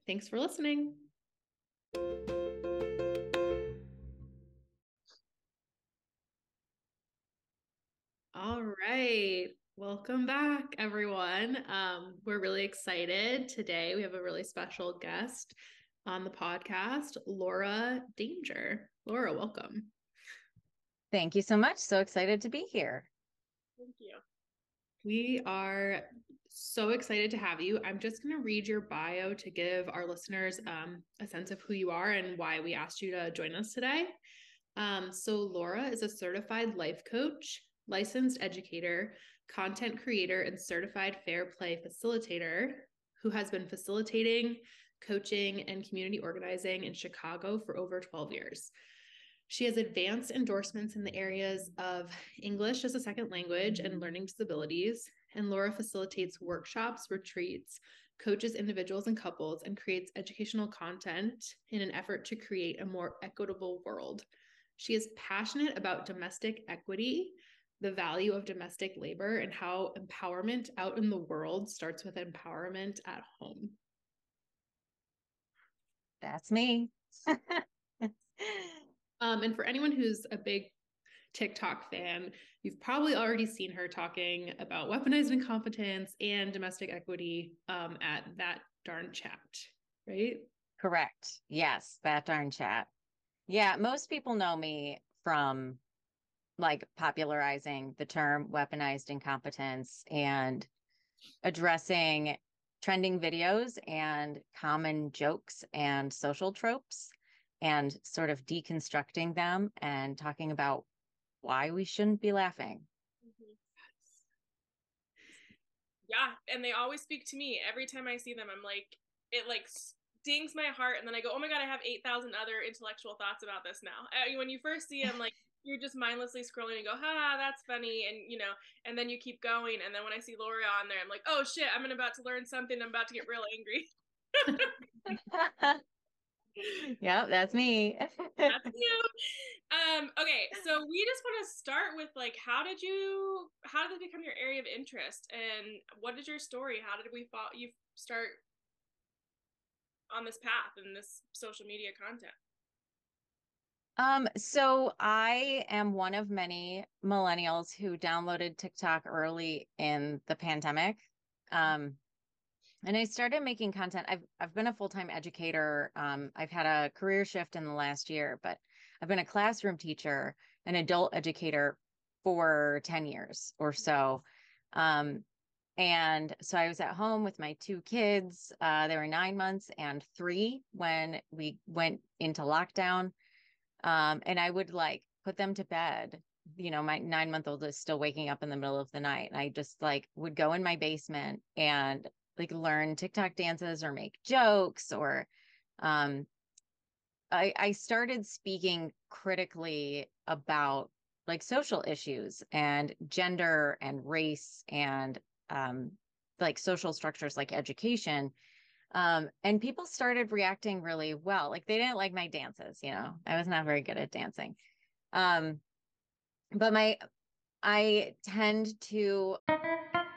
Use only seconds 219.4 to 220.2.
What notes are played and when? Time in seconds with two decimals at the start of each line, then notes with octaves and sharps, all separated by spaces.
219.49 D#4
219.64 E4
219.95 F4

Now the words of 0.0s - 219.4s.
thanks for listening. All right. Welcome back, everyone. Um, we're really excited today. We have a really special guest on the podcast, Laura Danger. Laura, welcome. Thank you so much. So excited to be here. Thank you. We are so excited to have you. I'm just going to read your bio to give our listeners um, a sense of who you are and why we asked you to join us today. Um, so, Laura is a certified life coach, licensed educator, content creator, and certified fair play facilitator who has been facilitating, coaching, and community organizing in Chicago for over 12 years. She has advanced endorsements in the areas of English as a second language and learning disabilities. And Laura facilitates workshops, retreats, coaches individuals and couples, and creates educational content in an effort to create a more equitable world. She is passionate about domestic equity, the value of domestic labor and how empowerment out in the world starts with empowerment at home. That's me. um, and for anyone who's a big TikTok fan, you've probably already seen her talking about weaponized incompetence and domestic equity um, at that darn chat, right? Correct. Yes, that darn chat. Yeah, most people know me from like popularizing the term weaponized incompetence and addressing trending videos and common jokes and social tropes and sort of deconstructing them and talking about why we shouldn't be laughing. Mm-hmm. Yeah, and they always speak to me every time I see them. I'm like, it like stings my heart, and then I go, oh my god, I have eight thousand other intellectual thoughts about this now. when you first see them, like you're just mindlessly scrolling and go, ha, that's funny. And, you know, and then you keep going. And then when I see Laura on there, I'm like, oh shit, I'm about to learn something. I'm about to get real angry. yeah, that's me. that's you. Um, okay, so we just want to start with like, how did you, how did it become your area of interest, and what is your story? How did we fall, you start on this path and this social media content? Um, so I am one of many millennials who downloaded TikTok early in the pandemic. Um, and I started making content. I've I've been a full-time educator. Um, I've had a career shift in the last year, but I've been a classroom teacher, an adult educator for 10 years or so. Um, and so I was at home with my two kids. Uh, they were nine months and three when we went into lockdown. Um, and I would like put them to bed. You know, my nine month old is still waking up in the middle of the night. And I just like would go in my basement and like learn TikTok dances or make jokes or um I I started speaking critically about like social issues and gender and race and um like social structures like education um, and people started reacting really well. Like they didn't like my dances, you know, I was not very good at dancing. Um, but my, I tend to,